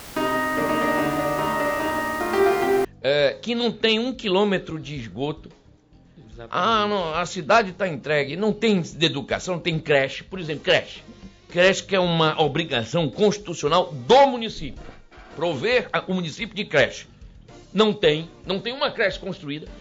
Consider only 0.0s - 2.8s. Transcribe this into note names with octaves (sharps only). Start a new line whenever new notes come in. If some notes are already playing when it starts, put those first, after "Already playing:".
C3 D#4
D#3 A#3 D4
D#4
D4
D3 D#4
D4
A3 D#4
D4
A#2 D#4
A3 F4
G4
F4
C3 G4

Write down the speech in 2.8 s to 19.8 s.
É, que não tem um quilômetro de esgoto, ah, não, a cidade está entregue, não tem educação, não tem creche, por exemplo, creche. Creche que é uma obrigação constitucional do município. Prover a- o município de creche. Não tem, não tem uma creche construída,